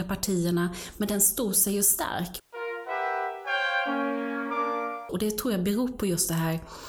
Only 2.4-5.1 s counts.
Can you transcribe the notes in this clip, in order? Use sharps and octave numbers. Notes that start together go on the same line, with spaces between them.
F4 A#4
G4 A#4 B4 E5 F#5
C5 C#5 F5 G5
A#3 C#4
A#3 D4 A#4 F5 D6